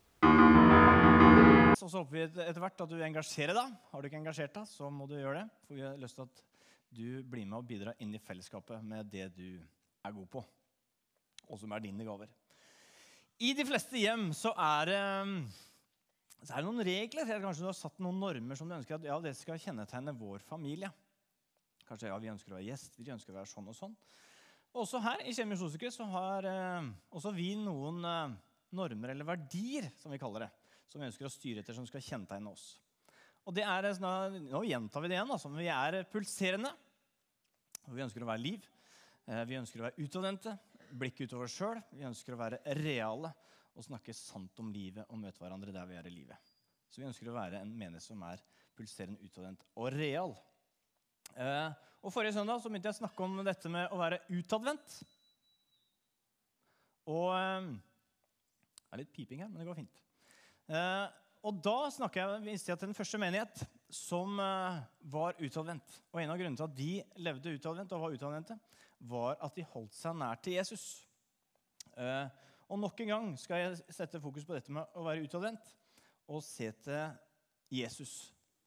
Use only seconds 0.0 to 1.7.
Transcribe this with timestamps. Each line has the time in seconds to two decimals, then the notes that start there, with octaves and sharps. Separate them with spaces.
0.23 D#2
0.38 D#2
0.55 F1
0.70 F1
0.87 F1
1.03 D#2
1.20 D#2
1.36 C#3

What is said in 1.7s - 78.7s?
Og så håper vi etter hvert at du engasjerer deg. Har du ikke engasjert deg, så må du gjøre det. For vi har lyst til at du blir med og bidrar inn i fellesskapet med det du er god på, og som er dine gaver. I de fleste hjem så er det, så er det noen regler. Kanskje du har satt noen normer som du ønsker at ja, det skal kjennetegne vår familie. Kanskje ja, vi ønsker å være gjest, vi ønsker å være sånn og sånn. Også her i Kjemi så har eh, også vi noen eh, normer eller verdier, som vi kaller det, som vi ønsker å styre etter, som skal kjennetegne oss. Og det er, sånn, Nå gjentar vi det igjen. Altså, vi er pulserende. og Vi ønsker å være liv. Eh, vi ønsker å være utadvendte, blikk utover oss sjøl. Vi ønsker å være reale og snakke sant om livet og møte hverandre der vi er i livet. Så vi ønsker å være en menighet som er pulserende, utadvendt og real. Eh, og Forrige søndag så begynte jeg å snakke om dette med å være utadvendt. Og eh, Det er litt piping her, men det går fint. Eh, og da jeg, viste jeg til den første menighet som var utadvendt. Og en av grunnene til at de levde utadvendt og var utadvendte, var at de holdt seg nær til Jesus. Og nok en gang skal jeg sette fokus på dette med å være utadvendt og se til Jesus.